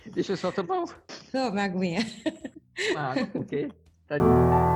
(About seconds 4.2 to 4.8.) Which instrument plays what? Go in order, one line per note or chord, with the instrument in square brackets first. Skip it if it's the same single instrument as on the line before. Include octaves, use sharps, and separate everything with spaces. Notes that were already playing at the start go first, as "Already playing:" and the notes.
Already playing: [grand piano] E2 B2 A3
A5